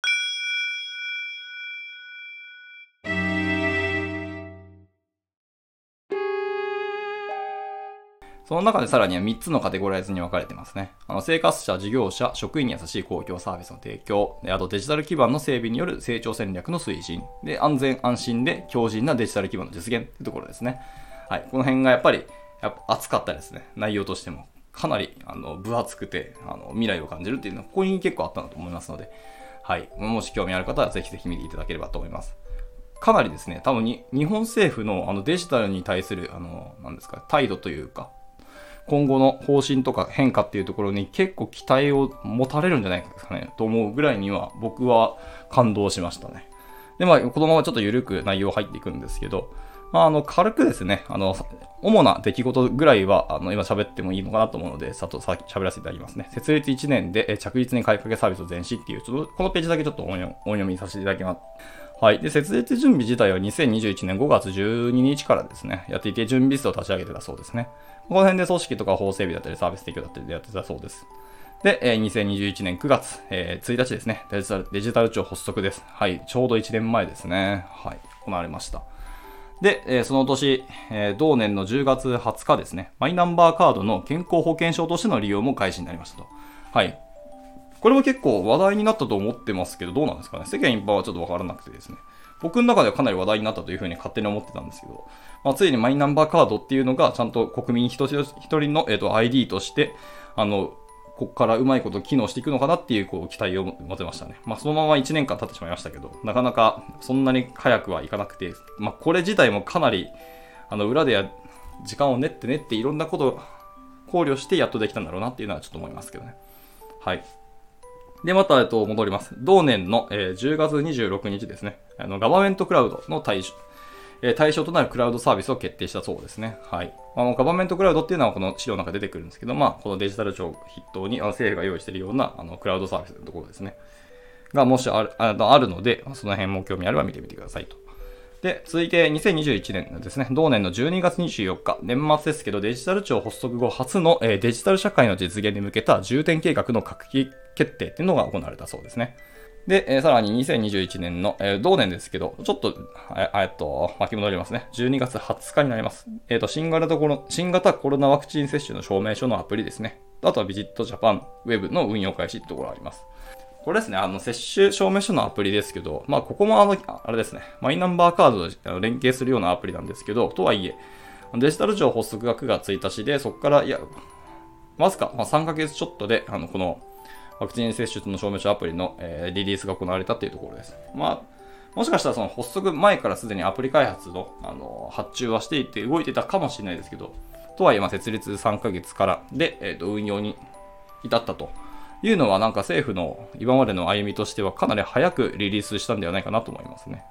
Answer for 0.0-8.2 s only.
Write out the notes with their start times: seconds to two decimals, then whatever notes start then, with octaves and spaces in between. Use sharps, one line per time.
0.04 F#6 D7
3.06 F#2 D#4 G4 E5
6.12 G4 G#4
7.29 D#5 G5